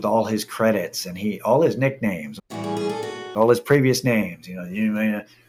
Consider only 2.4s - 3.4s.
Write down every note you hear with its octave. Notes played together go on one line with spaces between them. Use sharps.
A2 E3 G3 F#4
G#4
G#4
A4
F#4